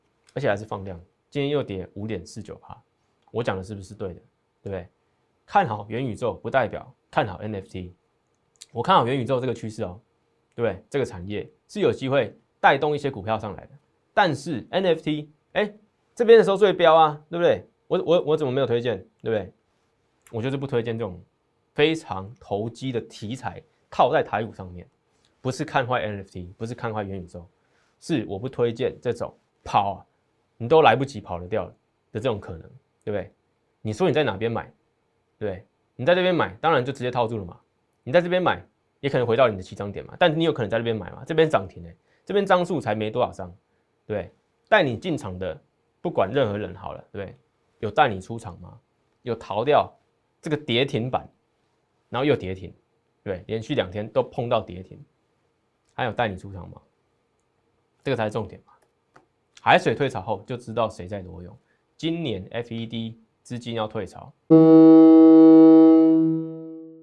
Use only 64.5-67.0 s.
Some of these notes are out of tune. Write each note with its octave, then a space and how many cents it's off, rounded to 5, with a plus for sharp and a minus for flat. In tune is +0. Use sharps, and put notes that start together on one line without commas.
E3 -40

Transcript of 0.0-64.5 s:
而且还是放量，今天又跌五点四九趴，我讲的是不是对的？对不对？看好元宇宙不代表看好 NFT，我看好元宇宙这个趋势哦，对不对？这个产业是有机会带动一些股票上来的，但是 NFT，哎，这边的时候最标啊，对不对？我我我怎么没有推荐，对不对？我就是不推荐这种非常投机的题材套在台股上面，不是看坏 NFT，不是看坏元宇宙，是我不推荐这种跑啊，你都来不及跑得掉的这种可能，对不对？你说你在哪边买，对不对？你在这边买，当然就直接套住了嘛。你在这边买，也可能回到你的起涨点嘛。但你有可能在这边买嘛？这边涨停哎，这边张数才没多少张，对带你进场的，不管任何人好了，对？有带你出场吗？有逃掉这个跌停板，然后又跌停，对，连续两天都碰到跌停，还有带你出场吗？这个才是重点嘛，海水退潮后就知道谁在裸泳。今年 FED 资金要退潮，